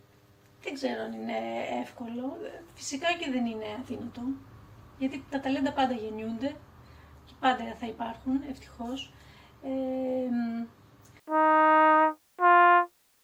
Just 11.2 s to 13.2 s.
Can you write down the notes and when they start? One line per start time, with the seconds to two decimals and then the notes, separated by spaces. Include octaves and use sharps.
11.30 D#4
12.41 F4